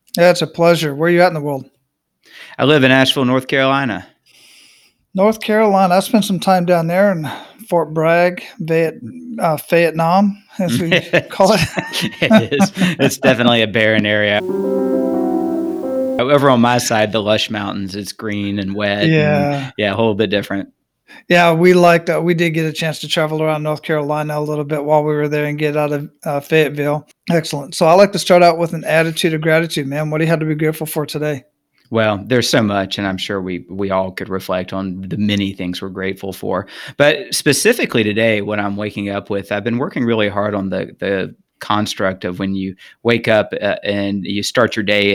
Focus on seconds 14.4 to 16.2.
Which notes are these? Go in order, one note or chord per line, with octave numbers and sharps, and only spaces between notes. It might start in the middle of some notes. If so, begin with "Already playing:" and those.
Already playing: F#3
G3
C4
C4
E4
F#4
E4
D#4
C4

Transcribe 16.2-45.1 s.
Over on my side, the lush mountains, it's green and wet. Yeah. And, yeah, a whole bit different. Yeah, we liked. Uh, we did get a chance to travel around North Carolina a little bit while we were there and get out of uh, Fayetteville. Excellent. So I like to start out with an attitude of gratitude, man. What do you have to be grateful for today? Well, there's so much, and I'm sure we we all could reflect on the many things we're grateful for. But specifically today, what I'm waking up with, I've been working really hard on the the construct of when you wake up uh, and you start your day.